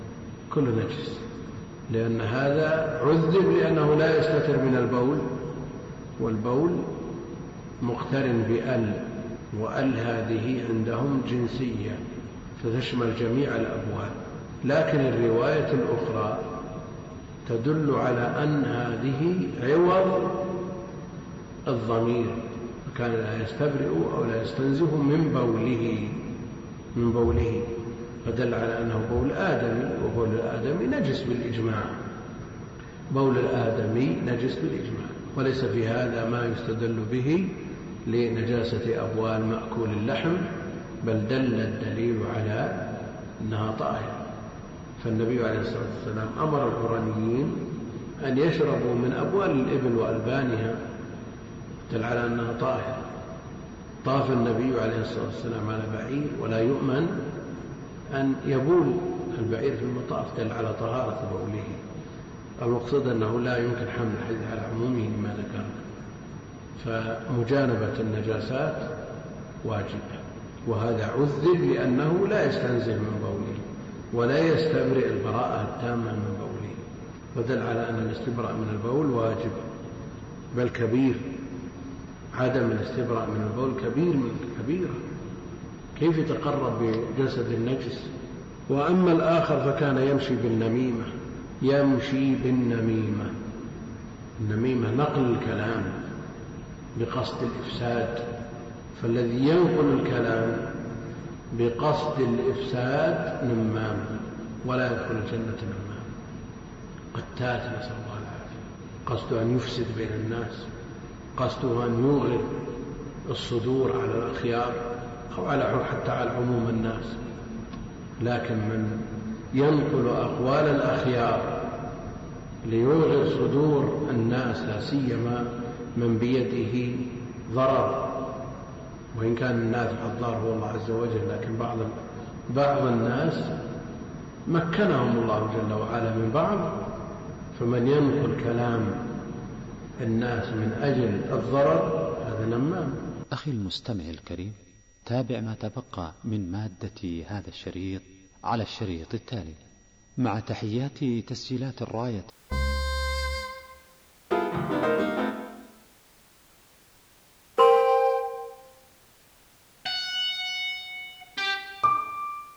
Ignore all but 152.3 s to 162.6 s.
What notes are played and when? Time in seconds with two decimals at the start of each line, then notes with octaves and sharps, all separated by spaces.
152.51 C#2 C5
154.30 G3 B3 E4 F4 G#4 A4
154.52 D2 F3
154.69 C3 D#3 B3 D4 E4
154.83 A3 D#4 A#4 C5 D#5
154.97 G3 A#3 D#4
155.16 A3 B3 C4 F4
157.58 A#4 C5 G5 C6
159.86 F#5
161.38 G4
161.84 D6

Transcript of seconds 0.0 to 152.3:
كل نجس. لأن هذا عذب لأنه لا يستتر من البول والبول مقترن بأل وأل هذه عندهم جنسية فتشمل جميع الأبوال. لكن الرواية الأخرى تدل على أن هذه عوض الضمير كان لا يستبرئ أو لا يستنزه من بوله من بوله. فدل على أنه بول آدمي وبول الآدمي نجس بالإجماع. بول الآدمي نجس بالإجماع. وليس في هذا ما يستدل به لنجاسة أبوال مأكول اللحم بل دل الدليل على أنها طاهرة فالنبي عليه الصلاة والسلام أمر القرانيين أن يشربوا من أبوال الإبل وألبانها. دل على أنها طاهرة طاف النبي عليه الصلاة والسلام على بعير ولا يؤمن أن يبول البعير في المطاف دل على طهارة بوله. المقصود أنه لا يمكن حمل الحديث على عمومه لما ذكر. فمجانبة النجاسات واجبة وهذا عذب لأنه لا يستنزه من بوله ولا يستبرئ البراءة التامة من بوله. ودل على أن الاستبراء من البول واجب. بل كبير. عدم الاستبراء من البول كبير من كبيرة. كيف يتقرب بجسد النجس؟ وأما الآخر فكان يمشي بالنميمة يمشي بالنميمة. النميمة نقل الكلام بقصد الإفساد. فالذي ينقل الكلام بقصد الإفساد نمام ولا يدخل الجنة نمام. قتات نسأل الله العافية. قصده أن يفسد بين الناس. قصده أن يوغر الصدور على الأخيار. أو على حتى على عموم الناس. لكن من ينقل أقوال الأخيار ليوغر صدور الناس لا سيما من بيده ضرر وإن كان النافع الضار هو الله عز وجل لكن بعض بعض الناس مكنهم الله جل وعلا من بعض فمن ينقل كلام الناس من أجل الضرر هذا نمام أخي المستمع الكريم. تابع ما تبقى من مادة هذا الشريط على الشريط التالي. مع تحيات تسجيلات الراية